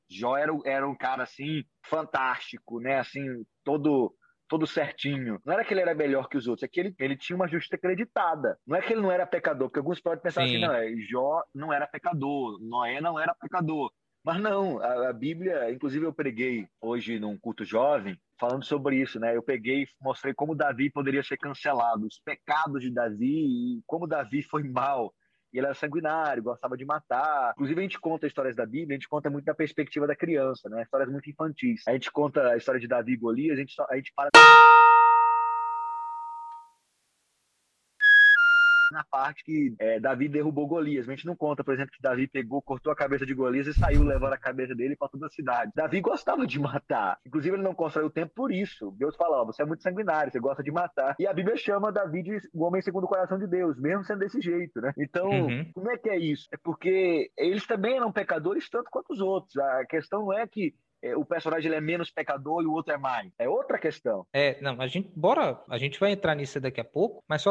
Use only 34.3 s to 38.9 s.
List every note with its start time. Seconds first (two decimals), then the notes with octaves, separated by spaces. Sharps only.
34.35 A#4 A#5 D#6
38.02 G#6
38.36 F6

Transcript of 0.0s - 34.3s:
Jó era, era um cara assim fantástico, né? Assim, todo todo certinho. Não era que ele era melhor que os outros, é que ele, ele tinha uma justiça acreditada. Não é que ele não era pecador, porque alguns podem pensar assim, Sim. assim, não, é, Jó não era pecador, Noé não era pecador. Mas não, a, a, Bíblia, inclusive eu preguei hoje num culto jovem, falando sobre isso, né? Eu peguei e mostrei como Davi poderia ser cancelado, os pecados de Davi e como Davi foi mal e ele era sanguinário, gostava de matar. Inclusive, a gente conta histórias da Bíblia, a gente conta muito da perspectiva da criança, né? Histórias muito infantis. A gente conta a história de Davi e Golias, a gente, só, a gente para